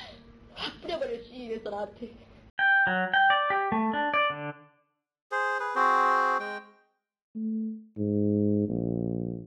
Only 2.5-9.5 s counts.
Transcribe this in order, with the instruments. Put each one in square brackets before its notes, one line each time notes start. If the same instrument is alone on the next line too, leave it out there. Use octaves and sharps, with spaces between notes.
[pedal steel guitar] G5
F#3
G5
D5
G4
A3
D4
D5
D3
[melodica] G#4 C5
G#4 B4
C4 F#4 G#4 C5
G#3 G5
[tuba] A3
G#2
A#1